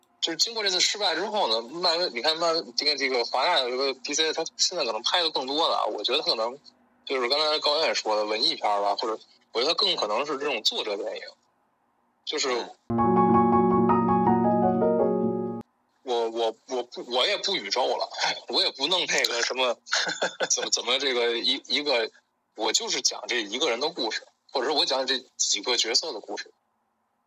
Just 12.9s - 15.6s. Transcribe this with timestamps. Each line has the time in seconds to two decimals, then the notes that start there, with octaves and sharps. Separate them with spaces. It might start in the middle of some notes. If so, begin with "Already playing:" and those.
Already playing: A#2
12.98 G#5 C#6
13.04 F#3
13.16 G#5 C#6
13.29 A#2
13.34 G#5 C#6
13.52 F#3 G#5 C#6
13.71 G#5 C#6
13.77 A#2
13.89 A#5 D#6
14.01 F#3
14.08 G#5 C#6
14.25 A#2 F#5 A#5
14.44 D#5 G#5
14.50 F#3
14.62 C#5 F#5
14.75 A#2
14.81 A#4 D#5
14.99 F#3 G#4 C#5
15.23 A#2